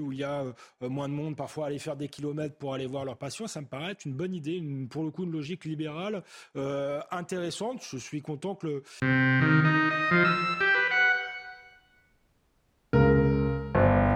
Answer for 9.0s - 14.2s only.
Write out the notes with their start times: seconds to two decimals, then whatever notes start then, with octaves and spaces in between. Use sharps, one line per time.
9.02 C3
9.41 D#3
9.64 D#4
9.91 D#5
10.11 F3
10.25 E6
10.61 G4
10.75 B4
10.91 F#5
12.93 C#2 A#4
13.75 G1 C5 D5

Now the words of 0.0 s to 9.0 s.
où il y a moins de monde, parfois aller faire des kilomètres pour aller voir leurs patients, ça me paraît être une bonne idée, pour le coup, une logique libérale intéressante. Je suis content que